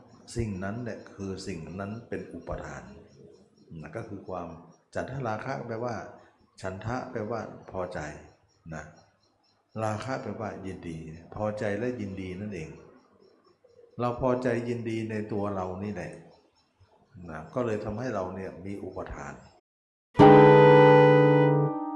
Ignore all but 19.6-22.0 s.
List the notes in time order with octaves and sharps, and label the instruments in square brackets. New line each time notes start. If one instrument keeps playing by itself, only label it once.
[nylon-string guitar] D3 G#3 [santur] D4 D#4 G5 [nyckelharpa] B4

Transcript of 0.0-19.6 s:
สิ่งนั้นแหละคือสิ่งนั้นเป็นอุปทานนะก็คือความฉันทราคะแปลว่าฉันทะแปลว่าพอใจนะราคะแปลว่ายินดีพอใจและยินดีนั่นเองเราพอใจยินดีในตัวเรานี่แหละนะก็เลยทำให้เราเนี่ยมีอุปทาน